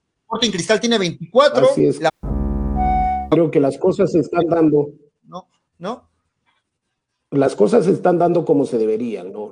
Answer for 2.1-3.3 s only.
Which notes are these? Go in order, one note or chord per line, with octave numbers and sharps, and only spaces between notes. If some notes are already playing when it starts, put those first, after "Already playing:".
G1 C#2
F#5